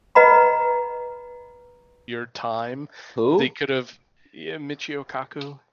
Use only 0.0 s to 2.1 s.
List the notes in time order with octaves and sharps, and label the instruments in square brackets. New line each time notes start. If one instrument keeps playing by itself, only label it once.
[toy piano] B4 D#5 F#5 A#5 B5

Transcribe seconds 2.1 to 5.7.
your time," Who? they could have yeah, Michio Kaku.